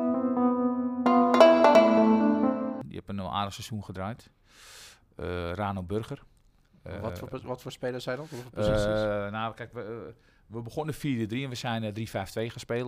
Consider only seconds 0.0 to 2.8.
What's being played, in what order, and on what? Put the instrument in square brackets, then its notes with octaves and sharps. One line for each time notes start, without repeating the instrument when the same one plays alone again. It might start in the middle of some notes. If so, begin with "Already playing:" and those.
Already playing: [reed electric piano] B3 [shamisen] E4
[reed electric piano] C4
B3
[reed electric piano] B3 [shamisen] F4
[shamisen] F4
E4
D4
[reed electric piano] A3 [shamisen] E4
[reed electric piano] A3
D4
C4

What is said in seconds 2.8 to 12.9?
Die heeft een aardig seizoen gedraaid. Eh, Rano Burger. Eh, wat, voor, wat voor spelers zijn dat? Eh, nou, kijk, we, we begonnen 4-3 en we zijn eh, 3-5-2 gaan spelen.